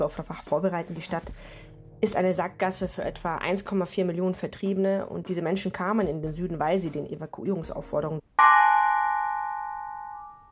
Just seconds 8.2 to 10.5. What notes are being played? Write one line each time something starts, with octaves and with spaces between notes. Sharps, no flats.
G#5 A5 C6 D6 F#6 A#6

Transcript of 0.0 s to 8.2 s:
auf Rafah vorbereiten. Die Stadt ist eine Sackgasse für etwa 1,4 Millionen Vertriebene und diese Menschen kamen in den Süden, weil sie den Evakuierungsaufforderungen